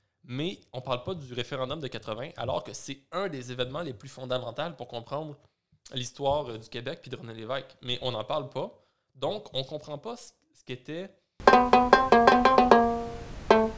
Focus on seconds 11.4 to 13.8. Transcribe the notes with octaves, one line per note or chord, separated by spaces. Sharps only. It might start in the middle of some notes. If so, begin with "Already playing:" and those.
C4
B3
B3
C4
A#3
C4
B3
C4
B3
A#3
A3